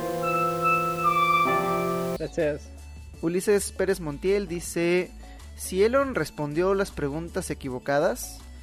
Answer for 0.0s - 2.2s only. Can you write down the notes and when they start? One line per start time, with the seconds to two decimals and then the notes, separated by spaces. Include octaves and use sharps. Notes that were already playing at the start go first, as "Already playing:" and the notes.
Already playing: E3 A#3 F4 C5
0.23 E6
0.64 E6
1.05 D6
1.45 C3 F3 C4 G4 D5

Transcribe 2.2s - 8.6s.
gracias. Ulises Pérez Montiel dice, si Elon respondió las preguntas equivocadas,